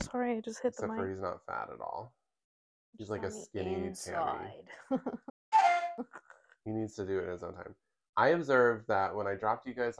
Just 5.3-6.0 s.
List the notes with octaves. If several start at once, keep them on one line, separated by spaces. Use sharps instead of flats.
A5
G5
F5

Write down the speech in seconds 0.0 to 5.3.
sorry, I just hit the except for he's not fat at all. He's Just like a skinny Tammy.